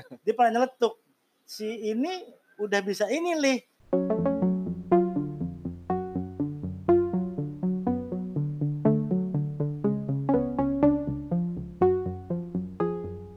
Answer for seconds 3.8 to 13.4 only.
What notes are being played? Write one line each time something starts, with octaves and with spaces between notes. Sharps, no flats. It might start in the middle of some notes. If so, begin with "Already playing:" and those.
F#3 C#4
A3
F2
C#4
F#3
F2
F#3 F4
D3
F2
F2
F#2 F#4
F#2
D3
F#2
F#2 F4
F#3
D3
F#3
F#2 B3
F#3
D3
D3
D3 A3
F#3
D3
D3
C#3 G#3
C#3
C#4
C#2 B3
C#2 C#4
C#2 D4
C#2
F3
C#2
F#2 F#4
F#2
F3
F#2
F3 G#4
F#2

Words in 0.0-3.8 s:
dia pernah nyeletuk si ini udah bisa ini lih